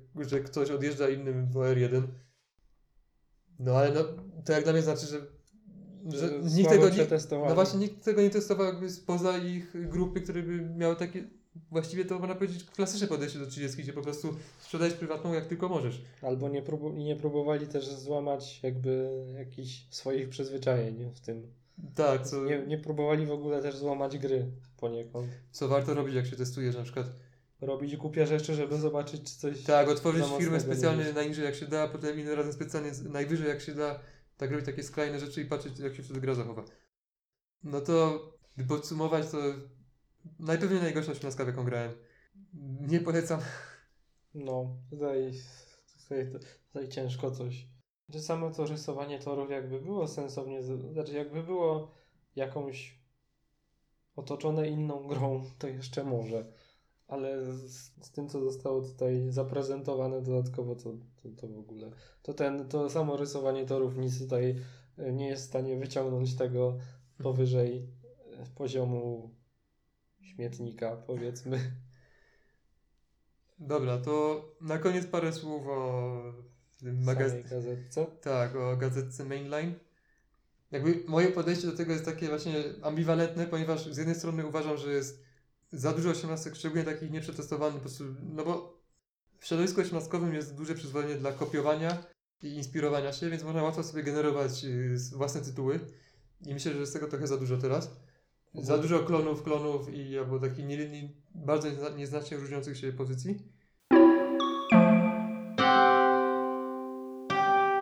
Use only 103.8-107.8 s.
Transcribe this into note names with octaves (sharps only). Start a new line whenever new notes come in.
C4 E4 F#4 C#5
C#6
F3 A3 D7
C4 G4 F#5
G4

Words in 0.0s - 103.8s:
że ktoś odjeżdża innym w OR1. No ale no, to jak dla mnie znaczy, że, że nikt tego nie, przetestowali. no właśnie nikt tego nie testował jakby spoza ich grupy, które by miały takie, właściwie to można powiedzieć klasyczne podejście do 30, gdzie po prostu sprzedajesz prywatną jak tylko możesz. Albo nie, próbu- nie próbowali też złamać jakby jakichś swoich przyzwyczajeń w tym. Tak, co, Nie, nie próbowali w ogóle też złamać gry poniekąd. co warto robić jak się testuje, że na przykład Robić głupie rzeczy, żeby zobaczyć czy coś... Tak, otworzyć firmę nie specjalnie najniżej jak się da, potem innym razem specjalnie najwyżej jak się da, tak robić takie skrajne rzeczy i patrzeć jak się wtedy gra zachowa. No to, by podsumować, to najpewniej najgorsza śmiaska w jaką grałem. Nie polecam. No, tutaj, tutaj, tutaj ciężko coś. Że samo to rysowanie torów jakby było sensownie, znaczy jakby było jakąś otoczone inną grą, to jeszcze może. Ale z, z tym, co zostało tutaj zaprezentowane dodatkowo, to, to, to w ogóle. To ten, to samo rysowanie torów nic tutaj e, nie jest w stanie wyciągnąć tego powyżej e, poziomu śmietnika, powiedzmy. Dobra, to na koniec parę słów o tym magazynie. Tak, o gazetce Mainline. Jakby moje podejście do tego jest takie właśnie ambiwalentne, ponieważ z jednej strony uważam, że jest za dużo osiemnastek, szczególnie takich nieprzetestowanych, po prostu, no bo w środowisku osiemnastkowym jest duże przyzwolenie dla kopiowania i inspirowania się, więc można łatwo sobie generować y, własne tytuły i myślę, że jest tego trochę za dużo teraz. Za dużo klonów, klonów i albo takich nie, nie, bardzo niezna- nieznacznie różniących się pozycji.